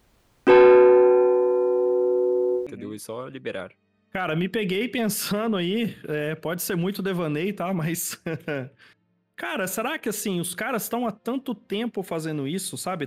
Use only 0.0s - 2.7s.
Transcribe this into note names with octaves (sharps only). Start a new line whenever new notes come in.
C#4 F#4 B4 A5